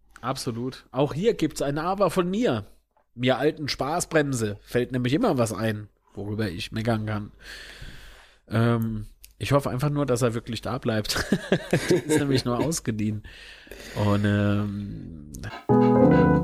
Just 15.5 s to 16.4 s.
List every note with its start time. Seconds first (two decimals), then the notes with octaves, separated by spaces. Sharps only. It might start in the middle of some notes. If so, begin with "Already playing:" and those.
15.69 B2 G#3 B3 G#4
15.96 C5
16.00 D2 D3 F3 C4 B4
16.11 B4
16.22 B4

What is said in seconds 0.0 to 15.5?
Absolut. Auch hier gibt's ein Aber von mir. Mir alten Spaßbremse fällt nämlich immer was ein, worüber ich meckern kann. Ähm, ich hoffe einfach nur, dass er wirklich da bleibt. ist nämlich nur ausgeliehen. Und ähm,